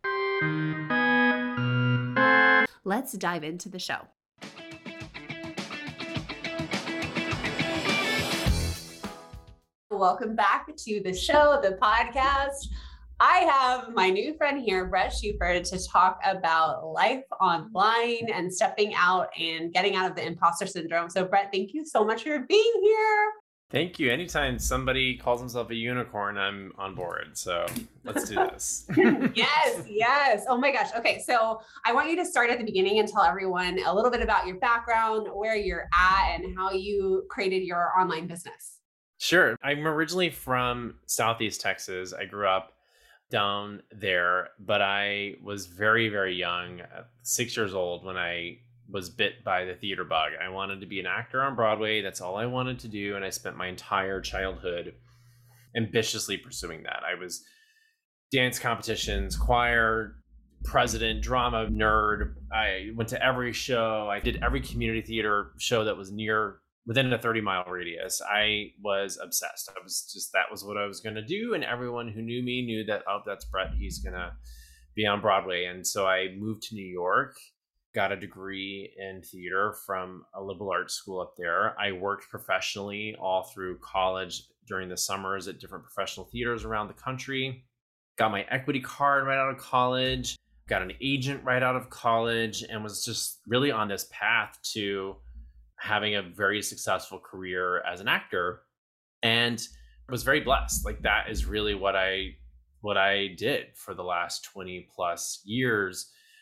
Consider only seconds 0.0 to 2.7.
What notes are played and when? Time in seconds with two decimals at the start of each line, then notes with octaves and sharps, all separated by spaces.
0.04 G4 C6
0.41 D#3
0.90 B3 D#5 G#5
1.57 B2 F6
2.16 A3 C4 C5 F#5 G#5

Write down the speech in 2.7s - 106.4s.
let's dive into the show. Welcome back to the show, the podcast. I have my new friend here, Brett Shuford, to talk about life online and stepping out and getting out of the imposter syndrome. So, Brett, thank you so much for being here. Thank you. Anytime somebody calls himself a unicorn, I'm on board. So let's do this. yes, yes. Oh my gosh. Okay. So I want you to start at the beginning and tell everyone a little bit about your background, where you're at, and how you created your online business. Sure. I'm originally from Southeast Texas. I grew up down there, but I was very, very young, uh, six years old, when I was bit by the theater bug. I wanted to be an actor on Broadway. That's all I wanted to do. And I spent my entire childhood ambitiously pursuing that. I was dance competitions, choir, president, drama nerd. I went to every show. I did every community theater show that was near within a 30 mile radius i was obsessed i was just that was what i was going to do and everyone who knew me knew that oh that's brett he's going to be on Broadway. And so I moved to New York, got a degree in theater from a liberal arts school up there. I worked professionally all through college during the summers at different professional theaters around the country. Got my equity card right out of college, got an agent right out of college, and was just really on this path to having a very successful career as an actor. And was very blessed. Like that is really what I what I did for the last 20 plus years.